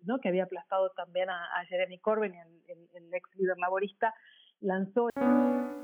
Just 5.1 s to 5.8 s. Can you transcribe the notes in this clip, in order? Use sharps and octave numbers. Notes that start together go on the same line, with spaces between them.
B3 C#4 D4